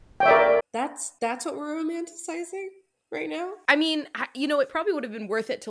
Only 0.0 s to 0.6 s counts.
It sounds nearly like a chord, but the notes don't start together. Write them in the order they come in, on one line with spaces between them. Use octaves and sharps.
G5 C#5 E5 D5 A#4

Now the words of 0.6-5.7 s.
that's that's what we're romanticizing right now. I mean, you know, it probably would have been worth it to